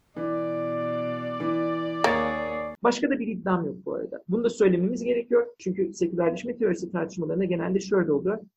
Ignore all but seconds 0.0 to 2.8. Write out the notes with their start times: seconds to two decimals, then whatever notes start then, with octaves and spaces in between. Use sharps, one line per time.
0.16 B2 E3 D5
1.40 E3
2.04 D#2 A#3 G#4 C#5 A6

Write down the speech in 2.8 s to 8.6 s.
Başka da bir iddiam yok bu arada. Bunu da söylememiz gerekiyor. Çünkü sekülerleşme teorisi tartışmalarında genelde şöyle oluyor.